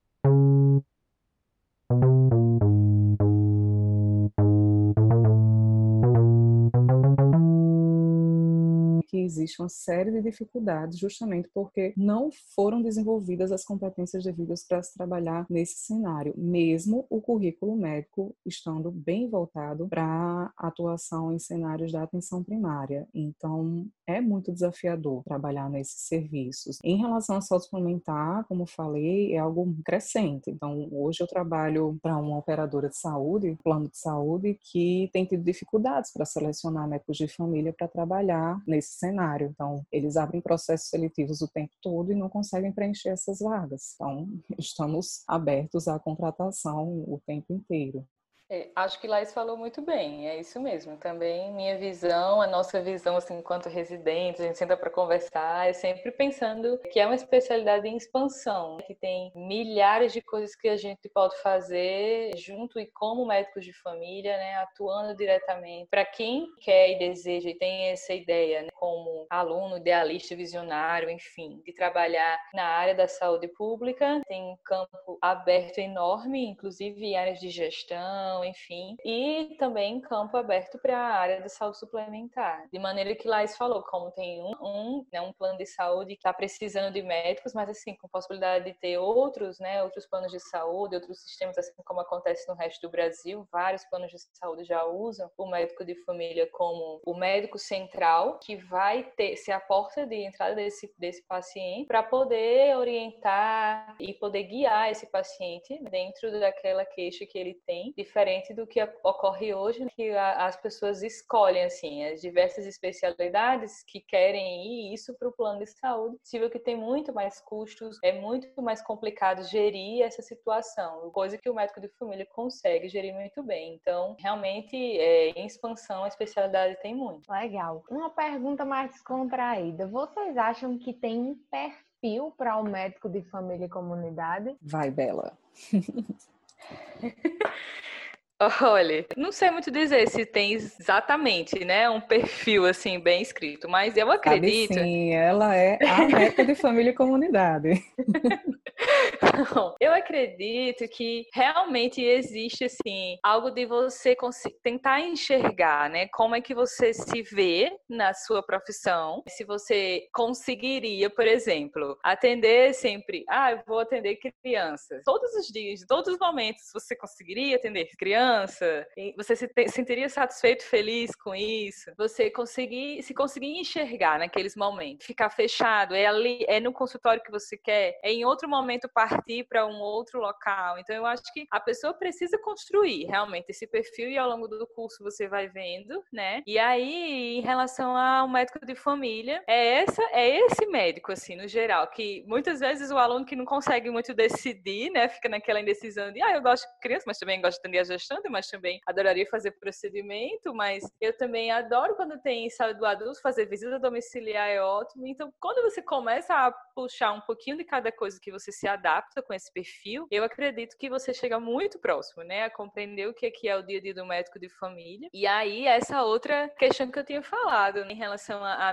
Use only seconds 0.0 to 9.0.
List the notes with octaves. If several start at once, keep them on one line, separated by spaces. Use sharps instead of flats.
C#3
B2
C3
A#2
G#2
G#2
G#2
A2
A#2
A2
B2
A#2
B2
C3
C#3
C#3
E3